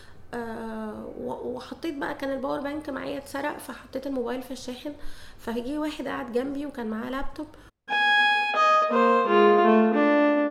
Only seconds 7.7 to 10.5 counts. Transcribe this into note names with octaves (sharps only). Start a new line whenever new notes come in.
G#5
D#5
A#3 C5
G#3 F4
A3
D4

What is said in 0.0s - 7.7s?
آه و- وحطيت بقى كان ال power bank معايا اتسرق فحطيت الموبايل في الشاحن. فجي واحد قاعد جنبي وكان معاه لابتوب